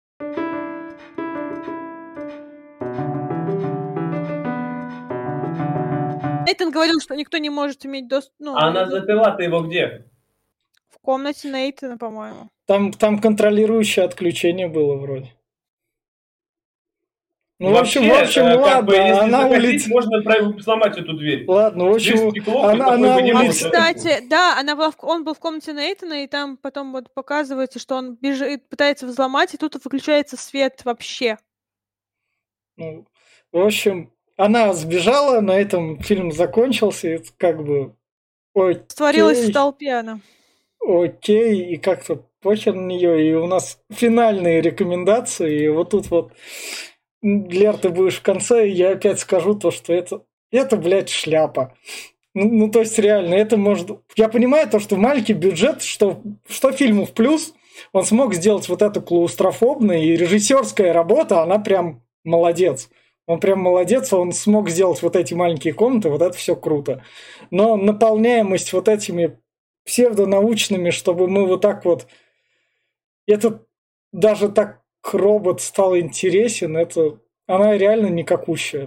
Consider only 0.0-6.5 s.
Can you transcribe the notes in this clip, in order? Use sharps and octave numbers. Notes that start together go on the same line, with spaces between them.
D4
E4
D4
E4
D4
E4
E4
D4
B2
D3
D3
E3
G3
D3
E3
D4
D4
B3
B2
D3
E3
D3
B2
D3
D3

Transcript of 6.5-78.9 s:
Нейтан говорил, что никто не может иметь доступ. Ну, а она заперла-то его где? В комнате Нейтана, по-моему. Там, там контролирующее отключение было вроде. Ну, Вообще, в общем, в общем, ладно, бы, если она улетела. Можно сломать эту дверь. Ладно, в общем, стекло, она, она улетела. Кстати, да, она была, он был в комнате Нейтана, и там потом вот показывается, что он бежит, пытается взломать, и тут выключается свет вообще. Ну, в общем, она сбежала, на этом фильм закончился, и как бы... Окей, Створилась в толпе она. Окей, и как-то похер на нее, и у нас финальные рекомендации, и вот тут вот Лер, ты будешь в конце, и я опять скажу то, что это, это, блядь, шляпа. Ну, ну, то есть, реально, это может... Я понимаю то, что маленький бюджет, что, что фильму в плюс, он смог сделать вот эту клаустрофобную, и режиссерская работа, она прям молодец. Он прям молодец, он смог сделать вот эти маленькие комнаты, вот это все круто. Но наполняемость вот этими псевдонаучными, чтобы мы вот так вот... Это даже так робот стал интересен, это она реально никакущая.